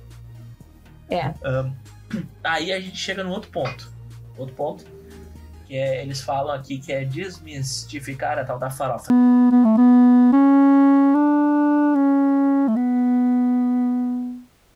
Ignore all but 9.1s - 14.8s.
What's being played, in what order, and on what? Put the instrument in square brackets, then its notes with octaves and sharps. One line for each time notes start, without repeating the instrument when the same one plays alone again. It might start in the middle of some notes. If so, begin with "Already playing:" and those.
Already playing: [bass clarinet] B3
B3
A3
B3
C#4
D4
C#4
A3
B3